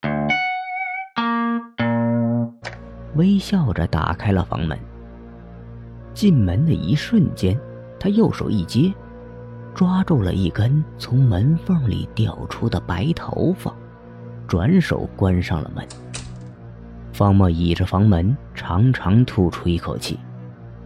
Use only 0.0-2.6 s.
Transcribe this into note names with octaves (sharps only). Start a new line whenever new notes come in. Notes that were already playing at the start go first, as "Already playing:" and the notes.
D2
F#5
A#3
A#2